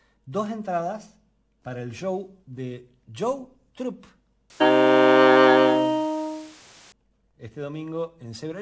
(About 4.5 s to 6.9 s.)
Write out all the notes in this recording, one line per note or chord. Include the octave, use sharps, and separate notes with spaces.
C3 D#4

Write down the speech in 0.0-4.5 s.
dos entradas para el show de Joe Troop